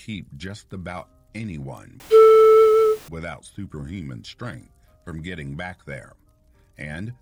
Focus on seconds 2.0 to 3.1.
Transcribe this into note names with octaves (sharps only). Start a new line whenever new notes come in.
A4